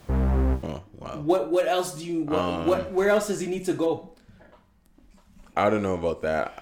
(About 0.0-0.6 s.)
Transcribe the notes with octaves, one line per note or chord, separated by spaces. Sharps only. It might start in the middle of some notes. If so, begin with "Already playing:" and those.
C2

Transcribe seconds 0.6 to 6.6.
Oh wow. What What else do you? What, Um, what Where else does he need to go? I don't know about that.